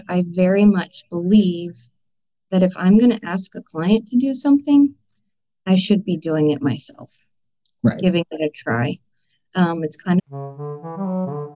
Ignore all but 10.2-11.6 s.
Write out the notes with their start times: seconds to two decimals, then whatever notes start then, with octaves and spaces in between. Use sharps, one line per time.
10.29 C#3
10.56 D3
10.81 E3
10.98 G3
11.06 F#3
11.27 C#3
11.32 D3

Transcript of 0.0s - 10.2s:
I very much believe that if I'm going to ask a client to do something, I should be doing it myself Right. giving it a try. Um, it's kind